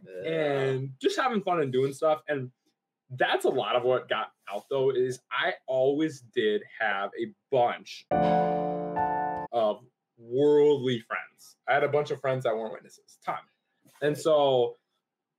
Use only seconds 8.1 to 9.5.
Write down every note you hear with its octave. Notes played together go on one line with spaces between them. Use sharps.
D2 D3 F3 D5 F#5
F#5 A5